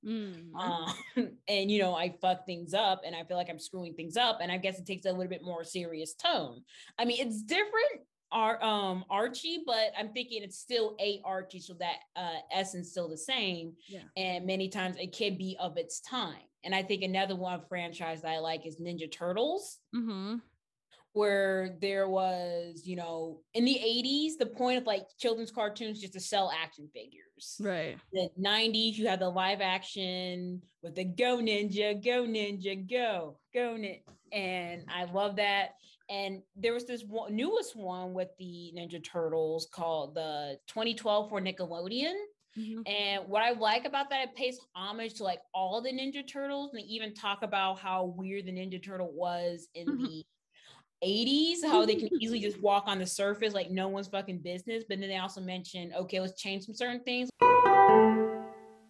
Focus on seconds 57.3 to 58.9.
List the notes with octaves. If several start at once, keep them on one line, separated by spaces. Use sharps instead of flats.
B4
G4
A3